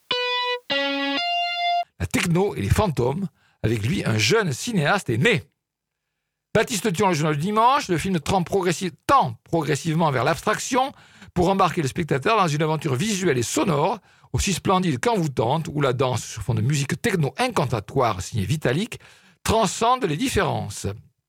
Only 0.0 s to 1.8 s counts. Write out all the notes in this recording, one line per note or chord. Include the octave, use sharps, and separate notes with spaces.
B4
C#4
F5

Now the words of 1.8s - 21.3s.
la techno et les fantômes. Avec lui, un jeune cinéaste est né. Baptiste Thion, le journal du dimanche, le film tend, progressi- tend progressivement vers l'abstraction pour embarquer le spectateur dans une aventure visuelle et sonore, aussi splendide qu'envoûtante, où la danse sur fond de musique techno incantatoire signée Vitalik transcende les différences.